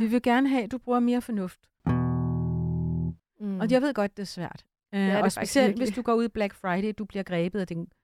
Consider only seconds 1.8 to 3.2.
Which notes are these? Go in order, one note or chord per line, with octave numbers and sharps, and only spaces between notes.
E2 B2